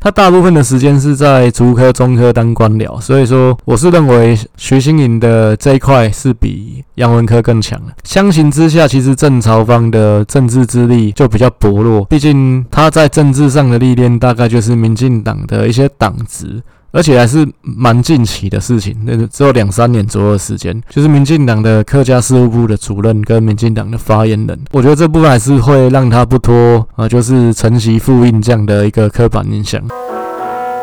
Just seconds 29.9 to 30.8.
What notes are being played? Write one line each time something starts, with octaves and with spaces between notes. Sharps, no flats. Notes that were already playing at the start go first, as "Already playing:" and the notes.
Already playing: B3 C5 D#5
A2 F#3 A3
B2 F#3 A#3